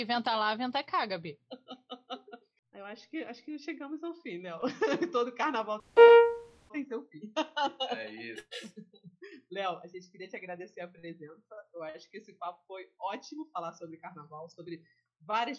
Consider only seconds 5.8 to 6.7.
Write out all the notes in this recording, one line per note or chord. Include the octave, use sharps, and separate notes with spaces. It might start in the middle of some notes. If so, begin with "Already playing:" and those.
A#4